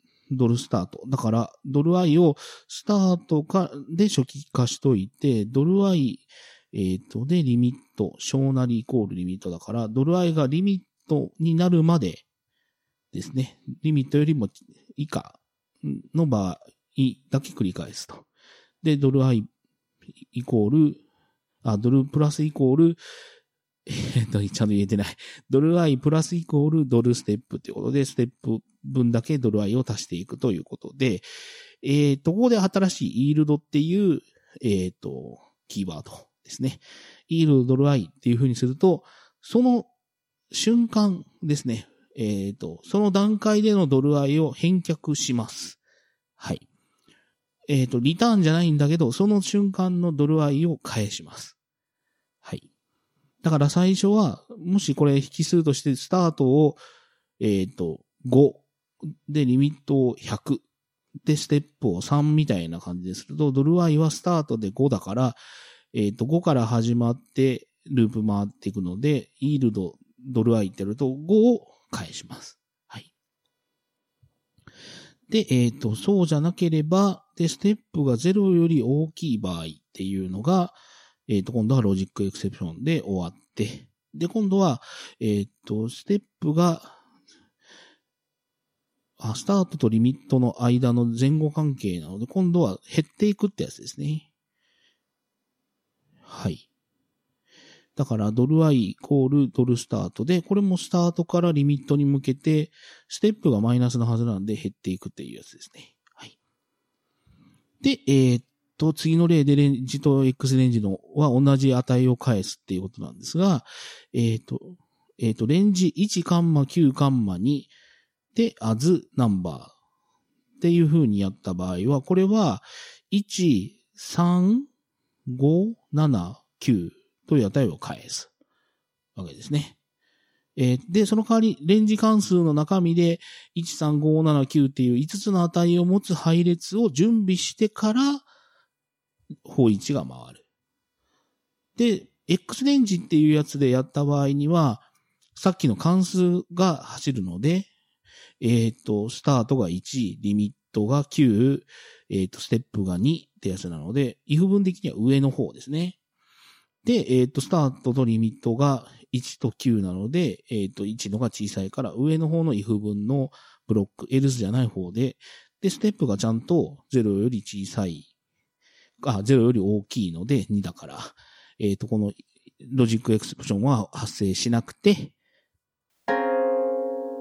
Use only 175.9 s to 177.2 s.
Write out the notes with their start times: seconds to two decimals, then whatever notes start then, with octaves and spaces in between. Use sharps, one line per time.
176.08 C4 C#4 G#4 A#4 F5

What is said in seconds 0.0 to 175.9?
ドルスタート。だから、ドル i を スタートか、で初期化しといて、ドル i、えっ、ー、と、で、リミット、小なりイコールリミットだから、ドル i がリミットになるまで ですね。リミットよりも以下の場合だけ繰り返すと。で、ドル i イコール、あ、ドルプラスイコール、えっと、ちゃんと言えてない。ドル i プラスイコールドルステップっていうことで、ステップ分だけドル i を足していくということで、えっ、と、ここで新しいイールドっていう、えっ、と、キーワードですね。イールドドル i っていう風にすると、その瞬間ですね。えっ、と、その段階でのドル i を返却します。はい。えっ、と、リターンじゃないんだけど、その瞬間のドル i を返します。だから最初は、もしこれ引数としてスタートを、えっ、ー、と、5 でリミットを100 でステップを3みたいな感じですると、ドルアイはスタートで5だから、えっ、ー、と、5から始まってループ回っていくので、イールド、ドルアイってやると5を返します。はい。で、えっ、ー、と、そうじゃなければ、で、ステップが0より大きい場合っていうのが、えっ、ー、と、今度は LogicException で終わって、で、今度は、えっ、ー、と、ステップが、あ、スタートとリミットの間の前後関係なので、今度は減っていくってやつですね。はい。だから、ドル i イコールドルスタートで、これもスタートからリミットに向けて、ステップがマイナスのはずなんで減っていくっていうやつですね。はい。で、えー、と、次の例でレンジと X レンジのは同じ値を返すっていうことなんですが、えっ、ー、と、えっ、ー、と、レンジ1カンマ9カンマ2 で、as ナンバーっていう風にやった場合は、これは、1、3、5、7、9 という値を返すわけですね。えー、で、その代わり、レンジ関数の中身で、13579っていう5つの値を持つ配列を準備してから、方位置が回る。で、X レンジっていうやつでやった場合には、さっきの関数が走るので、えっ、ー、と、スタートが1、リミットが9、えっ、ー、と、ステップが2ってやつなので、if 分的には上の方ですね。で、えっ、ー、と、スタートとリミットが1と9なので、えっ、と、1のが小さいから、上の方の if 分の ブロック、else じゃない方で、で、ステップがちゃんと0より小さい あ、0より大きいので2だから、えっ、ー、と、この LogicException は発生しなくて、